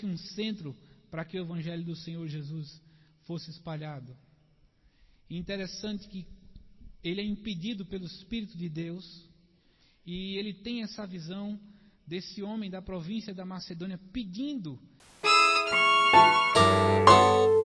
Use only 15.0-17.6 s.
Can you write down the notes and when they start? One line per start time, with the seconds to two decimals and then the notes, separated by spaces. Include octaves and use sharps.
15.23 E4 G#4 D#6 E6
15.68 C#6 F6
16.13 B4 A5
16.55 G2 F3 F#3 E4 A4 A#4 D6
17.07 B3 A4 C#5 C6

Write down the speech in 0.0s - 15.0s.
um centro para que o Evangelho do Senhor Jesus fosse espalhado. E interessante que ele é impedido pelo Espírito de Deus e ele tem essa visão desse homem da província da Macedônia pedindo